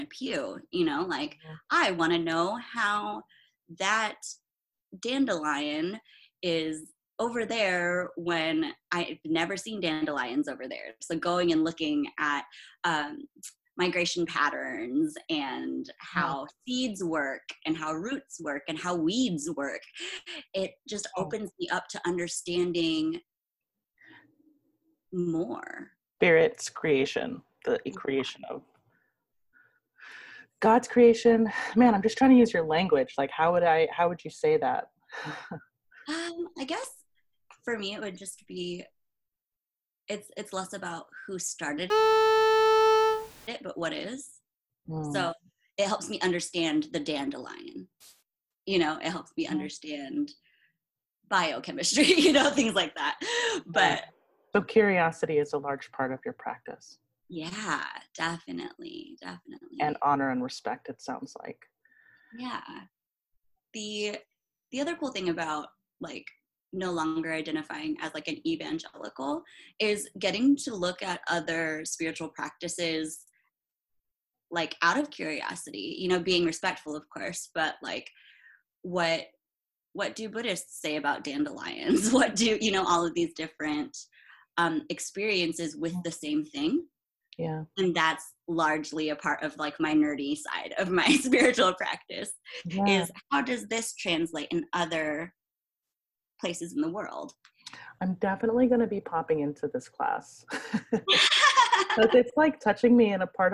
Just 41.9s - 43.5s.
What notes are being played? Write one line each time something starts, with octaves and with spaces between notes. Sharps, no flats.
A4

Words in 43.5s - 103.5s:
it, but what is. Mm. So it helps me understand the dandelion. You know, it helps me understand biochemistry, you know, things like that. But so curiosity is a large part of your practice. Yeah, definitely, definitely. And honor and respect it sounds like. Yeah. The the other cool thing about like no longer identifying as like an evangelical is getting to look at other spiritual practices like out of curiosity you know being respectful of course but like what what do buddhists say about dandelions? What do you know all of these different um, experiences with the same thing? Yeah. And that's largely a part of like my nerdy side of my spiritual practice yeah. is how does this translate in other places in the world i'm definitely going to be popping into this class but it's like touching me in a part